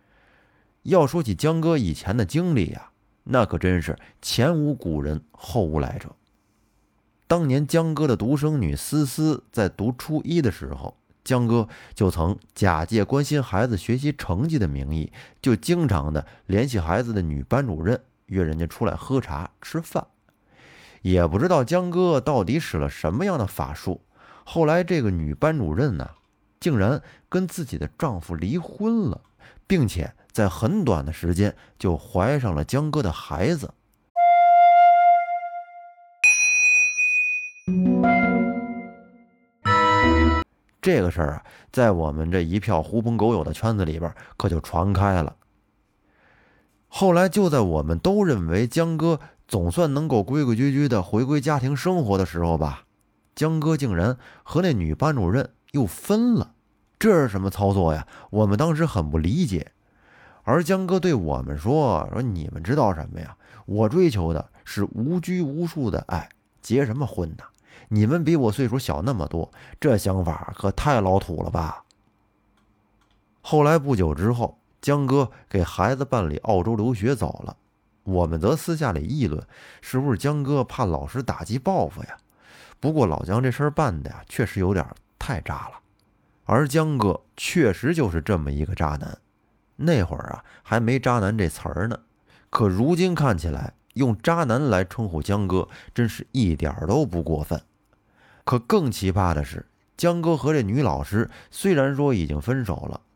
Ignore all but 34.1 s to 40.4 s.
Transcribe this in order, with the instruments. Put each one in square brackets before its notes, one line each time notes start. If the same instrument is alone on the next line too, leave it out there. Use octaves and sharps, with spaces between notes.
[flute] F5
[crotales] D#7
[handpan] F#3
B3
F5
A#3
[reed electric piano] G#2 [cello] D#4 B4 [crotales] E6 A6
[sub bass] D#2 [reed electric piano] B3 E4